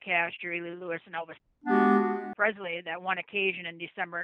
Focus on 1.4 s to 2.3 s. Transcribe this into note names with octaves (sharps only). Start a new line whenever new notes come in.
G#3 B3 D4 F#4 G4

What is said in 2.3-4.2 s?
Presley, that one occasion in December